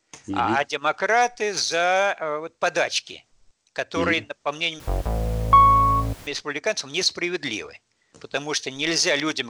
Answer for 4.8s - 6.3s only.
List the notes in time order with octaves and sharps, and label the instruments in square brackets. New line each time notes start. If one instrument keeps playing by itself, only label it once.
[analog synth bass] F#1
A1
[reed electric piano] C#6